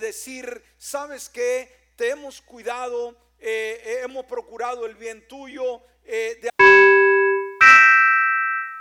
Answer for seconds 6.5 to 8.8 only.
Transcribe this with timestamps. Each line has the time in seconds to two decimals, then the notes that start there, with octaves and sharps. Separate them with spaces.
6.59 G4 B5 G#6 C#7 E7
7.61 E6 G6 A#6 B6 D7 E7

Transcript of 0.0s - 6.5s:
decir, sabes que te hemos cuidado, eh, hemos procurado el bien tuyo, eh, de